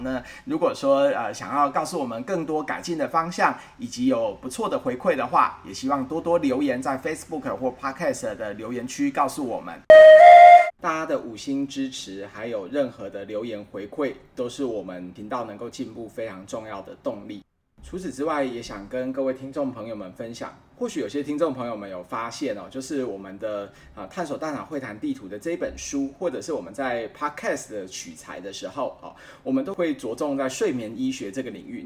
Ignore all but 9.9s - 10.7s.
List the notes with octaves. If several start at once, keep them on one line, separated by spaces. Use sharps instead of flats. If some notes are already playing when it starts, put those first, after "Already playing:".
Already playing: D#5
F5